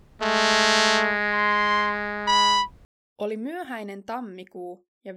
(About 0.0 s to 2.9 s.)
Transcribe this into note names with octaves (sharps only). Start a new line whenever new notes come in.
G#3 A3
C6
B5